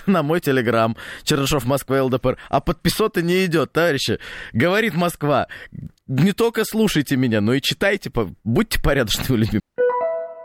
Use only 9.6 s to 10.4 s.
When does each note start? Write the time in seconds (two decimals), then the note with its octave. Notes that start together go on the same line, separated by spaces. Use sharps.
9.78 B4
9.89 B5
10.01 E5